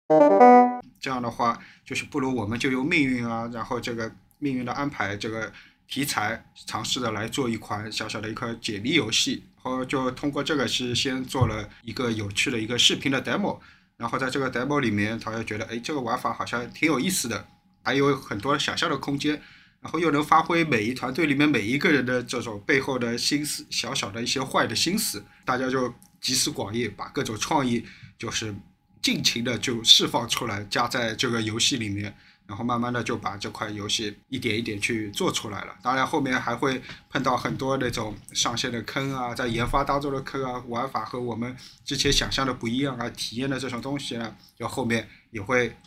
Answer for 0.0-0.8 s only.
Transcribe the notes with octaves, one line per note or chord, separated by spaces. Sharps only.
D#3
D4
G3
B3